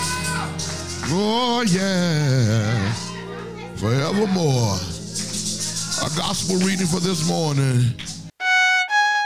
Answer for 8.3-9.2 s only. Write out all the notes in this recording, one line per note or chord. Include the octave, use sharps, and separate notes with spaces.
F#5
G#5